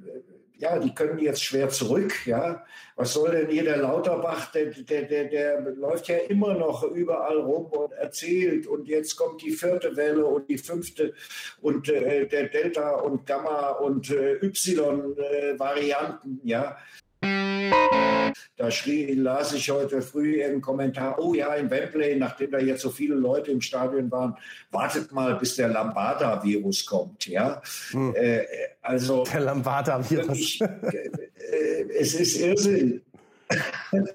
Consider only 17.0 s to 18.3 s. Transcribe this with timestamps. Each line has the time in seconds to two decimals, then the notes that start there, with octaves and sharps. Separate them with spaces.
17.23 G3
17.72 D#4 C5 A#5 B5
17.92 A3 C#4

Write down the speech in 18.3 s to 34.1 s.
Da schrie, las ich heute früh einen Kommentar, oh ja, in Wembley, nachdem da jetzt so viele Leute im Stadion waren, wartet mal, bis der Lambada-Virus kommt, ja. Hm. Äh, also. Der Lambada-Virus. Äh, es ist Irrsinn.